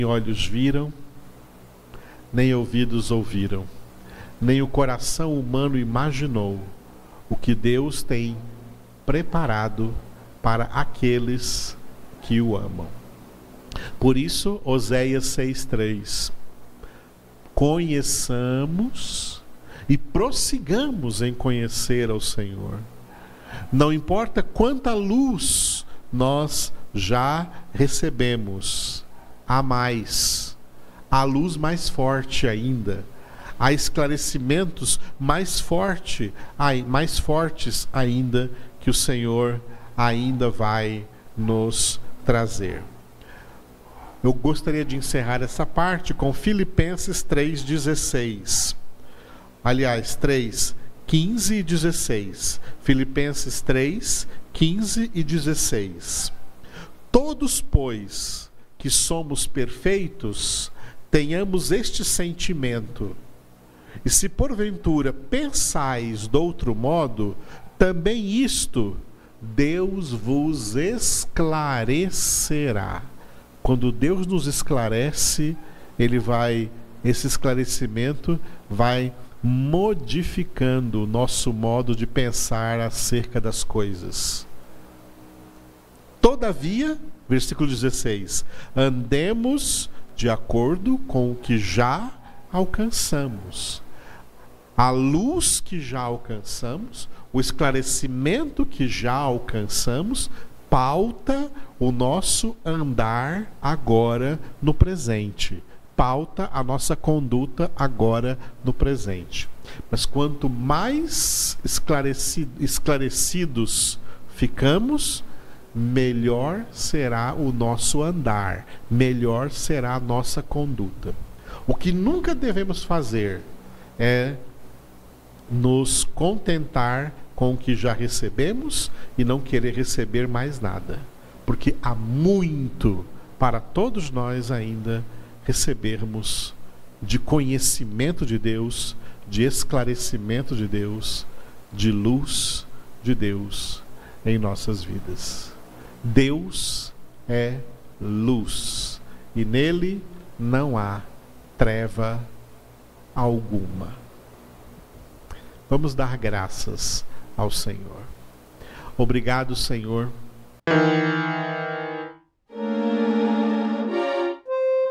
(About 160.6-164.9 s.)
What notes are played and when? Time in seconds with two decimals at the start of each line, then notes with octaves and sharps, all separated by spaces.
160.67 D#3 E3
162.53 A3 A#3 C#4 D4 G#4 A#4
163.90 C#4 F4 G4 C#5 D5 A#5
164.48 C5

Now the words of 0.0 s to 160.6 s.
olhos viram, nem ouvidos ouviram, nem o coração humano imaginou o que Deus tem preparado para aqueles que o amam. Por isso, Oséias 6,3: conheçamos e prossigamos em conhecer ao Senhor. Não importa quanta luz nós já recebemos, há mais, há luz mais forte ainda, há esclarecimentos mais forte, mais fortes ainda que o Senhor ainda vai nos trazer. Eu gostaria de encerrar essa parte com Filipenses 3,16. Aliás, 3, 15 e 16. Filipenses 3, 15 e 16. Todos, pois, que somos perfeitos, tenhamos este sentimento. E se porventura pensais de outro modo, também isto Deus vos esclarecerá. Quando Deus nos esclarece, ele vai esse esclarecimento vai modificando o nosso modo de pensar acerca das coisas. Todavia, versículo 16: andemos de acordo com o que já alcançamos. A luz que já alcançamos, o esclarecimento que já alcançamos, pauta o nosso andar agora no presente pauta a nossa conduta agora no presente. Mas quanto mais esclarecido, esclarecidos ficamos, melhor será o nosso andar, melhor será a nossa conduta. O que nunca devemos fazer é nos contentar com o que já recebemos e não querer receber mais nada, porque há muito para todos nós ainda recebermos de conhecimento de Deus, de esclarecimento de Deus, de luz de Deus em nossas vidas. Deus é luz e nele não há treva alguma. Vamos dar graças ao Senhor. Obrigado, Senhor.